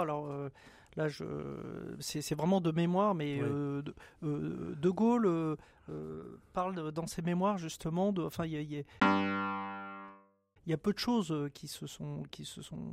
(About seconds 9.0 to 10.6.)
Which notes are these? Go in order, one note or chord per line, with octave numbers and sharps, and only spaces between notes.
G2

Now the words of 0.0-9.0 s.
Alors euh, là, je, c'est, vraiment de mémoire, mais Oui. euh, de, euh, de Gaulle euh, parle dans ses mémoires justement de. Enfin, il y a, y